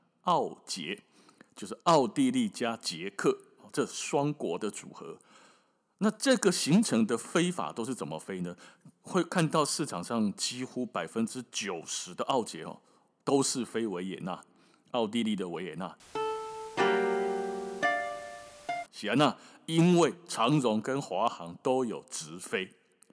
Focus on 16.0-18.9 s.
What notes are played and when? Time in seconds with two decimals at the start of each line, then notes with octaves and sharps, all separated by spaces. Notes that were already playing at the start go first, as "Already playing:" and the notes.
16.15 A4
16.77 F#3 G3 A#3 G4
17.83 D5 F5
18.69 F5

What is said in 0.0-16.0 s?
奥捷，就是奥地利加捷克，这双国的组合。那这个行程的飞法都是怎么飞呢？会看到市场上几乎百分之九十的奥捷哦，都是飞维也纳，奥地利的维也纳。